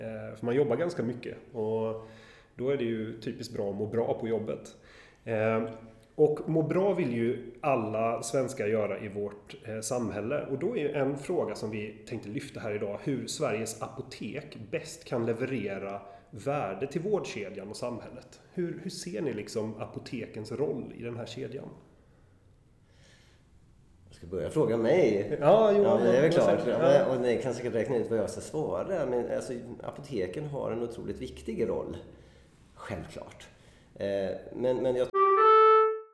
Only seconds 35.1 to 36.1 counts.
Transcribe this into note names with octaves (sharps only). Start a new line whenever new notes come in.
G4
G4
A4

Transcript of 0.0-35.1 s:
För man jobbar ganska mycket och då är det ju typiskt bra att må bra på jobbet. Och må bra vill ju alla svenskar göra i vårt eh, samhälle. Och då är en fråga som vi tänkte lyfta här idag hur Sveriges apotek bäst kan leverera värde till vårdkedjan och samhället. Hur, hur ser ni liksom apotekens roll i den här kedjan? Jag ska börja fråga mig. Ja, jo, ja, det är väl klart. Ja. Och ni kan säkert räkna ut vad jag ska svara. Men alltså, apoteken har en otroligt viktig roll. Självklart. Eh, men, men jag